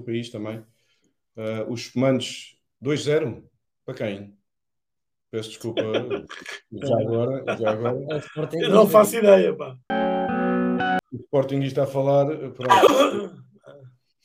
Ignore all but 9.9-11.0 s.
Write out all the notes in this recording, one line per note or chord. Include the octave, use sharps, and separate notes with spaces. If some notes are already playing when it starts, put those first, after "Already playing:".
Already playing: F#3 A3 C#4 G5
F#3 B3
F#3 C#4 F#5